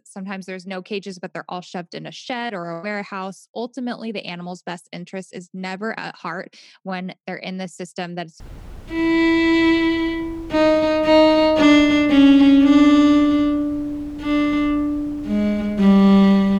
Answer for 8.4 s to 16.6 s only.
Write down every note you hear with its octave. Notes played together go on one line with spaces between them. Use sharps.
E4
D#4
D#4
D4
C#4
D4
D4
G#3
G3